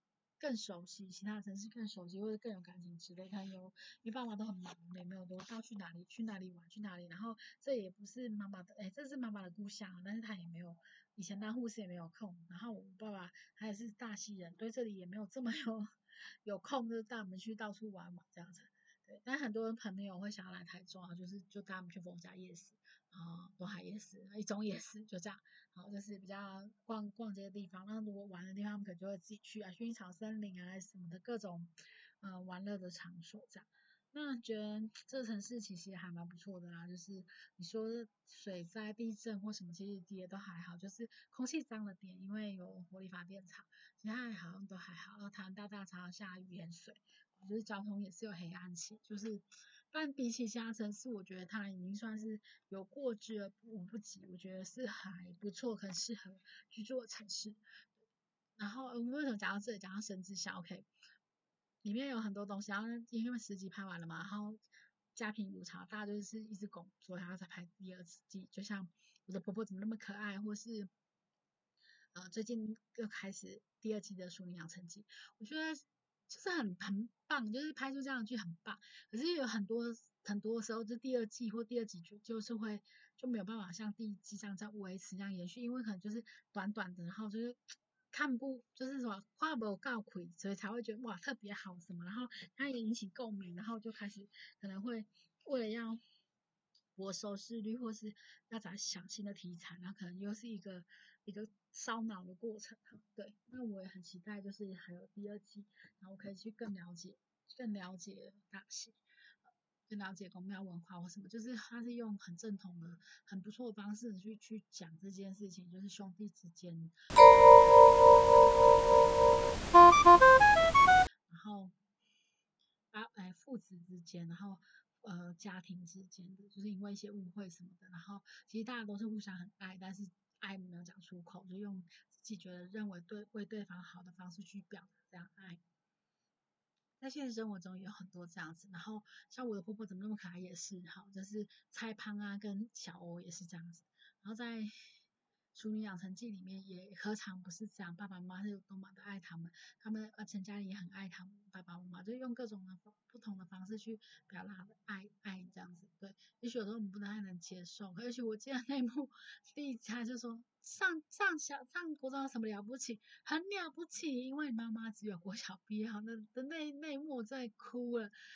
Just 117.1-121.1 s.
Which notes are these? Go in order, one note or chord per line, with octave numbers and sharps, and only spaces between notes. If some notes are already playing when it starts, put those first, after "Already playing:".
A#4 C5 D5 A#5 B5
F4
D6
F4
C5
G#5
E5
C#6
F#5